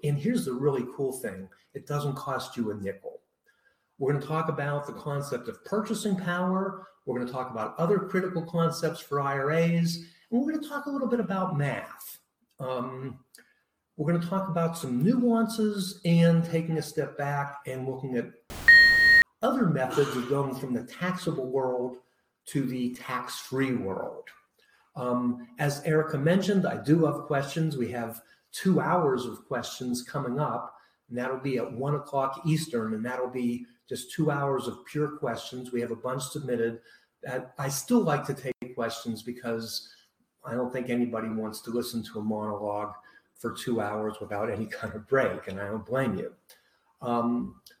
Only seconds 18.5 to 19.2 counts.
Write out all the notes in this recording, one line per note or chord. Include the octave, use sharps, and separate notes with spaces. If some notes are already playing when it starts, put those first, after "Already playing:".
A#6